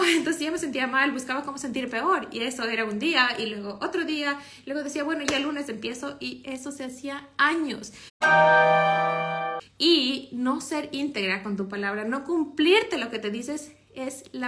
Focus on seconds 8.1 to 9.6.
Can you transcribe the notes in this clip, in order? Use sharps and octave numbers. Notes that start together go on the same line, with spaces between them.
E3 D#4 D5 G5 A#5 G6